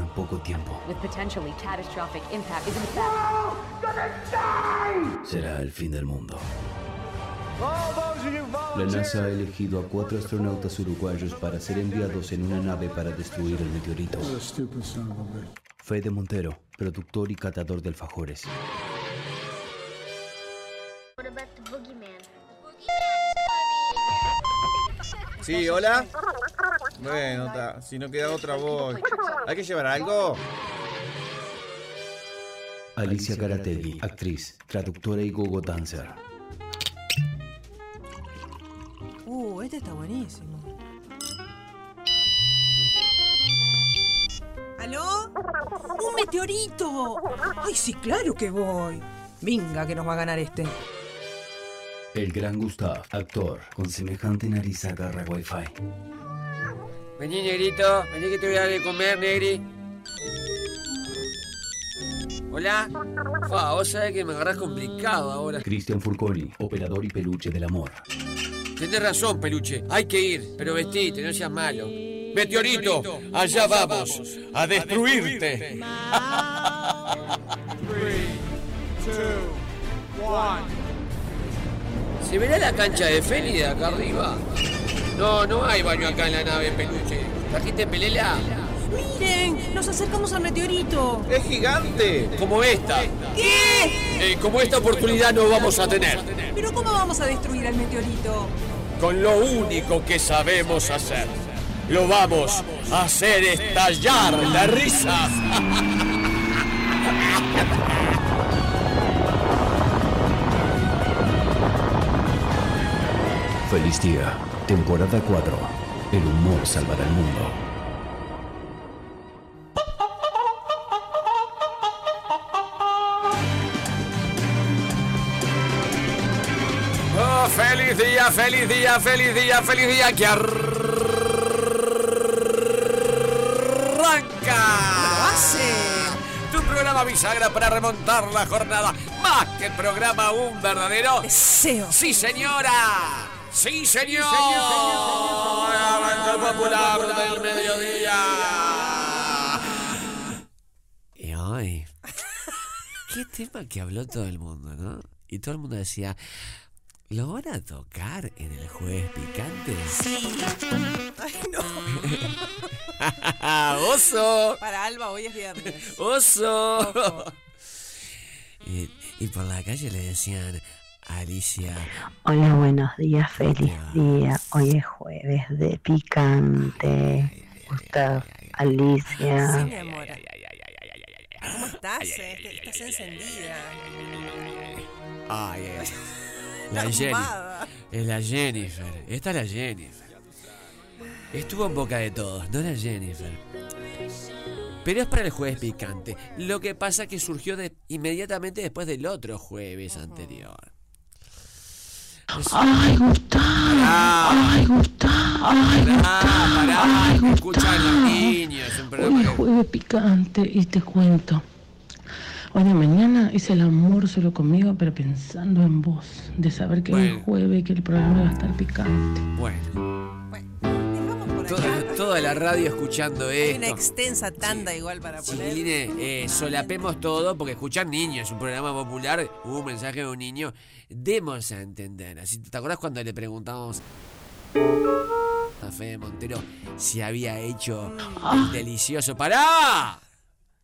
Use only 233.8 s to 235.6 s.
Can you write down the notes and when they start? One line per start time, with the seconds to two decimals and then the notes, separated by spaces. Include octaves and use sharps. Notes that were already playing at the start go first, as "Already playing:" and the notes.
234.55 C3 D4 G#4 A4
234.84 C#5 E6
235.08 A#4